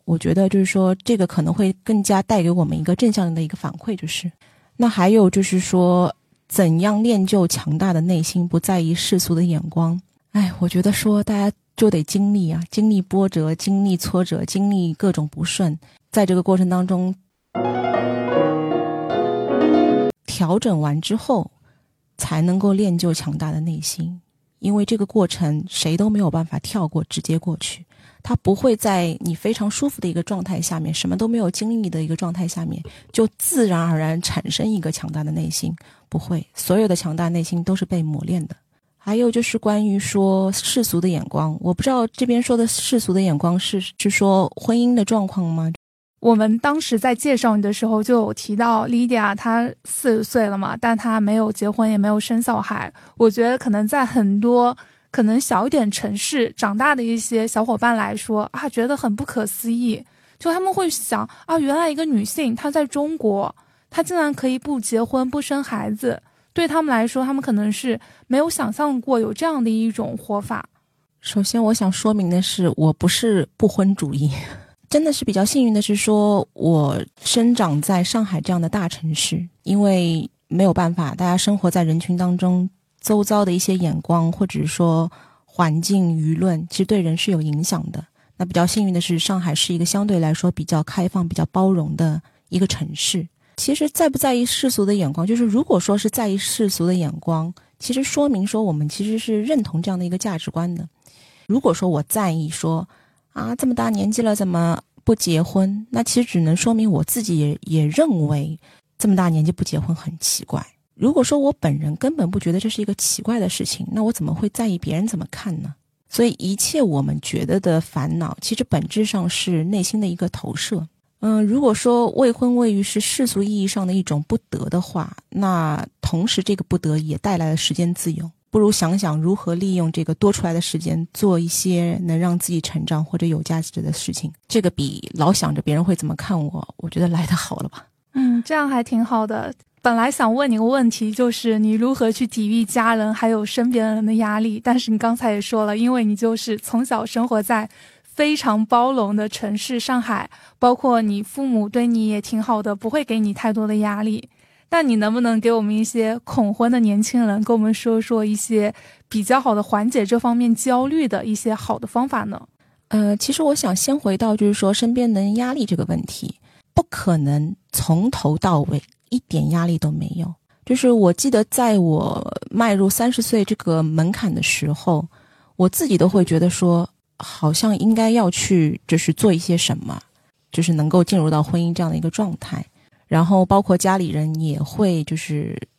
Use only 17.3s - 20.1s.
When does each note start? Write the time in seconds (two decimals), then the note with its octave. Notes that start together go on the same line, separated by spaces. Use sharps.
17.55 A#2 F#3 B3 F5
17.65 G#5
17.75 F#5
17.84 F5
17.93 A#2 F#3 B3 D#5
18.28 B4
18.32 D#3 A#3 C#5
18.71 D#3 A#3 F4
19.10 B2 G#3 B3 F4
19.47 B2 G#3 B3 C#4
19.61 D#4
19.74 F4
19.87 C#3 G#3 B3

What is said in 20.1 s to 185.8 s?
调整完之后，才能够练就强大的内心。因为这个过程谁都没有办法跳过，直接过去。他不会在你非常舒服的一个状态下面，什么都没有经历的一个状态下面，就自然而然产生一个强大的内心。不会，所有的强大内心都是被磨练的。还有就是关于说世俗的眼光，我不知道这边说的世俗的眼光是是说婚姻的状况吗？我们当时在介绍你的时候就有提到，Lydia 她四十岁了嘛，但她没有结婚，也没有生小孩。我觉得可能在很多可能小一点城市长大的一些小伙伴来说啊，觉得很不可思议。就他们会想啊，原来一个女性她在中国，她竟然可以不结婚不生孩子。对他们来说，他们可能是没有想象过有这样的一种活法。首先，我想说明的是，我不是不婚主义。真的是比较幸运的是说，我生长在上海这样的大城市，因为没有办法，大家生活在人群当中，周遭的一些眼光或者说环境舆论，其实对人是有影响的。那比较幸运的是，上海是一个相对来说比较开放、比较包容的一个城市。其实在不在意世俗的眼光，就是如果说是在意世俗的眼光，其实说明说我们其实是认同这样的一个价值观的。如果说我在意说啊这么大年纪了怎么不结婚，那其实只能说明我自己也也认为这么大年纪不结婚很奇怪。如果说我本人根本不觉得这是一个奇怪的事情，那我怎么会在意别人怎么看呢？所以一切我们觉得的烦恼，其实本质上是内心的一个投射。嗯，如果说未婚未育是世俗意义上的一种不得的话，那同时这个不得也带来了时间自由。不如想想如何利用这个多出来的时间，做一些能让自己成长或者有价值的事情。这个比老想着别人会怎么看我，我觉得来得好了吧？嗯，这样还挺好的。本来想问你个问题，就是你如何去抵御家人还有身边人的压力？但是你刚才也说了，因为你就是从小生活在非常包容的城市上海，包括你父母对你也挺好的，不会给你太多的压力。那你能不能给我们一些恐婚的年轻人，跟我们说说一些比较好的缓解这方面焦虑的一些好的方法呢？呃，其实我想先回到就是说身边人压力这个问题，不可能从头到尾。一点压力都没有。就是我记得，在我迈入三十岁这个门槛的时候，我自己都会觉得说，好像应该要去，就是做一些什么，就是能够进入到婚姻这样的一个状态。然后，包括家里人也会就是